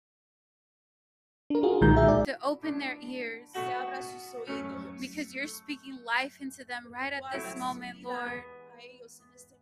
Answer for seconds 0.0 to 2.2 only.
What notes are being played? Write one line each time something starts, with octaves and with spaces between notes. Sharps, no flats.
D4 A#4
F4 F#4 G#4
B1 A#2 D#3 G#3 A#5 G6
G#4 E5
D5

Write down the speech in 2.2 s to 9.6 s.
to open their ears Que abra sus oídos. because you're speaking life into them right at this moment, Lord.